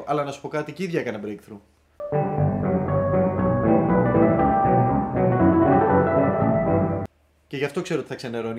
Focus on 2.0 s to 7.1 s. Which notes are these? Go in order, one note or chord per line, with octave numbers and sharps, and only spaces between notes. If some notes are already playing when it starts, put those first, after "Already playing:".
Already playing: D5
D3 G3
G1
G2 F#3
G1 C#5
G2 F#3
B1 C#5
A2 E3 G3
B1 B4
D5
A2 E3 G3
E5
C#2 G4
B2 F#3
C#2
B2 F#3
F#4
F#2 E4
E4
C#3 G3 F#4
G4
A4
F#2 B4
E5
C#3 G3
D5
A1 E5
G2 E3 G3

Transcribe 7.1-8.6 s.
Και γι' αυτό ξέρω ότι θα ξενερώνει.